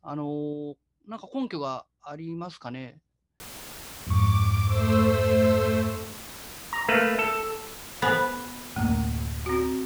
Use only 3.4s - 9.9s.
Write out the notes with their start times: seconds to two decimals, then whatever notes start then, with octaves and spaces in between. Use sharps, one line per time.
4.07 F2 G#2 C#6 D6
4.64 A3 C5 E6
6.73 A#5
6.89 A3 A#3 B4
7.19 A4
8.02 B3 C5 G#5 B5
8.76 D1 F#2 A3 A#3
9.46 C4 F#4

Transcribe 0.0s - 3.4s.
あのー、なんか根拠がありますかね？